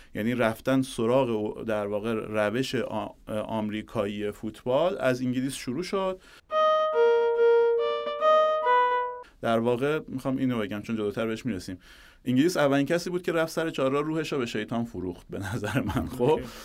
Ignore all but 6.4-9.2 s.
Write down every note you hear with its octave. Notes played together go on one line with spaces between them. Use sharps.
D#5
A#4
A#4
D5
D#5
B4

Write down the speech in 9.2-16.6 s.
در واقع می‌خوام اینو بگم چون جلوتر بهش می‌رسیم. انگلیس اولین کسی بود که رفت سر چهارراه روحش رو به شیطان فروخت به نظر من خب؟